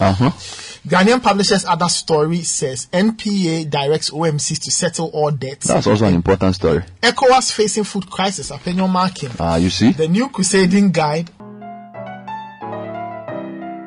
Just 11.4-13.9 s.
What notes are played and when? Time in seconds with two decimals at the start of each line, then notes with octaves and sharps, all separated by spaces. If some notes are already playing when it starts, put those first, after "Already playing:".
Already playing: B2 G#3
11.61 F5
11.94 B2 G3 E5
12.06 F#5
12.28 A5
12.61 A2 F#3 G#5
12.72 D#5
12.84 E5
12.94 F5
13.11 E5
13.28 C3 E3 G3 D#5
13.61 F5